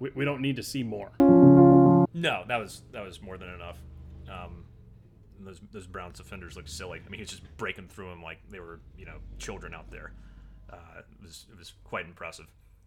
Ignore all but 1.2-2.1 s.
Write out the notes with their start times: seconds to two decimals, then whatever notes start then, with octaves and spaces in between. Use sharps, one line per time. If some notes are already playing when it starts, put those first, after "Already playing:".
Already playing: C#4 F4
1.28 F3
1.42 C#3
1.57 F4
1.72 C#4
1.86 F3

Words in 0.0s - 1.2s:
We, we don't need to see more.